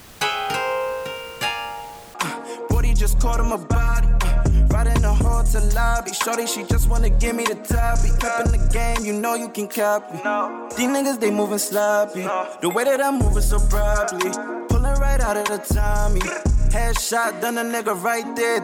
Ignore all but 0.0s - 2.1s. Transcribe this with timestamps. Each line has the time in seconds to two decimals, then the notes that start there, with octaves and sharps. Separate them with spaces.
0.21 G#4 B4 C#5 E5 G5 B5
0.50 A#4 C5
1.05 A#4
1.41 D5 F5 G#5 A#5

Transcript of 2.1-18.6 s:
Uh, Brody just caught him a body. Uh, Right in the hotel lobby. Shorty, she just wanna give me the toppy. Pep in the game, you know you can copy. These niggas, they moving sloppy. The way that I'm moving so properly. Pulling right out of the Tommy. Headshot, done a nigga right there.